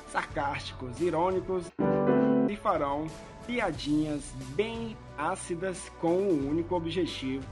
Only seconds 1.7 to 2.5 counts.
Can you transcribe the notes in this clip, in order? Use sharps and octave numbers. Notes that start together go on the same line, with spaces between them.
D3 G3 B3 D4
A3 C4 F#4 B4